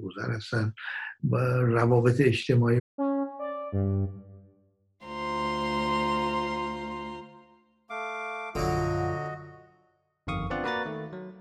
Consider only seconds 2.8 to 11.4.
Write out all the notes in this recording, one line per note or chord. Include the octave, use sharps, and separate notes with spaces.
C#4
D5
G2
D2 F4 C5 A#5 C6
A3 F5 D6
A#1 F#2 D3 F#3 F4 F#4 D#5
G1 F2 D#3 F5 C#6 D#6
B3 C4 D4 F4 D5 F#5
A#3 F#4 B4 D5 A#5 A6
D#3 A3
F#3